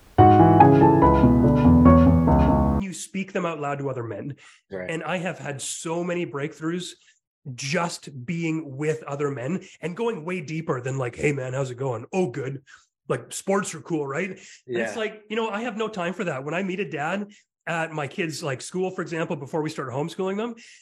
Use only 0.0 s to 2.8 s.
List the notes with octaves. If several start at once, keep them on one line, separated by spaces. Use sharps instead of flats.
G#2 F#4 F#5
E3
C#3 G#4 G#5
E3 A4 A5
C#2 B4 B5
B2
D3
E2
E2 C#5 C#6
E2
C#2
C#2